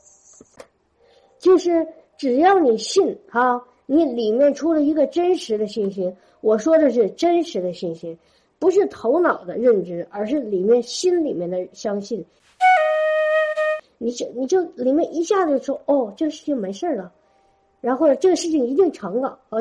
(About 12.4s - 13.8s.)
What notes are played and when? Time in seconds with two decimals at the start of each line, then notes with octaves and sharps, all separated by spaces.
12.61 F#5
12.77 D#5
13.56 D#5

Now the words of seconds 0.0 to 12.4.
就是只要你信哈，你里面出了一个真实的信心。我说的是真实的信心，不是头脑的认知，而是里面心里面的相信。